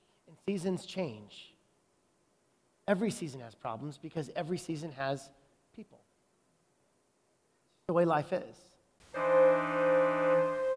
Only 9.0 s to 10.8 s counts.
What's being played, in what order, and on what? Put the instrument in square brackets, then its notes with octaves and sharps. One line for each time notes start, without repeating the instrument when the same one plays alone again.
[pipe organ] E3 D4 D#4 [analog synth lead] C5